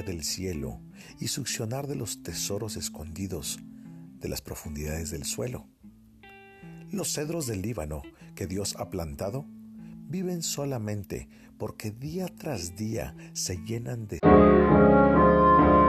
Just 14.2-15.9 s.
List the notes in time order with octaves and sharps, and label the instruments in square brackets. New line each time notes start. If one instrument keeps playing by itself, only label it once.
[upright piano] D2 D3 F3 G#3 [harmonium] F#4
[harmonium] G#4
F#4
F4
[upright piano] D2 D3 F3 G#3 [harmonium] C#4
[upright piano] D2 D3 F3 G#3 [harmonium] F4
[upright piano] D2 D3 F3 G#3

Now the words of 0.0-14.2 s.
del cielo y succionar de los tesoros escondidos de las profundidades del suelo. Los cedros del Líbano que Dios ha plantado viven solamente porque día tras día se llenan de